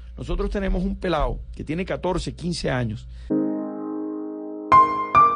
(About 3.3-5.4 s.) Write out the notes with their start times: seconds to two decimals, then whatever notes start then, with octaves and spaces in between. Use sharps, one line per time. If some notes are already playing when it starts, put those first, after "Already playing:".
Already playing: D#3 G#3 C4 D#4
4.72 C6
5.15 D6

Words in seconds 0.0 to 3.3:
nosotros tenemos un pelado que tiene 14, 15 años,